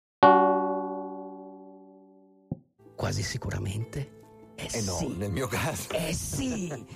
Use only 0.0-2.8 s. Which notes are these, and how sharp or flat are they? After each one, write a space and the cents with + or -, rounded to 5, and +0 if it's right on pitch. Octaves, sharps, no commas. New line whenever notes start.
G3 -35 D4 -45 F#4 +0